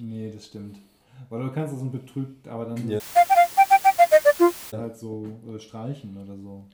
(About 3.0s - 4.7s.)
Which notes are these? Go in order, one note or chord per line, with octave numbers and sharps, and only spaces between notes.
F5
G5
F5
G5
G5
G5
F5
D#5
D5
F4